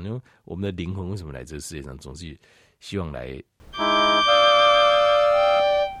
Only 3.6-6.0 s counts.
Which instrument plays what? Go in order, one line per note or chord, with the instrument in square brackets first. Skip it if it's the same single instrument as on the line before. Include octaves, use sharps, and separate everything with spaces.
[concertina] G#3 D#4 E4 [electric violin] D6 G6
[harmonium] D5 [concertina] F5 D#6 E6
[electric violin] G5